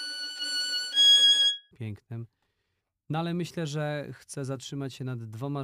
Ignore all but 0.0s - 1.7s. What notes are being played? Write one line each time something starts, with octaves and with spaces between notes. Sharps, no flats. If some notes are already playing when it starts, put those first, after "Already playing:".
Already playing: F#6
F#6
G#6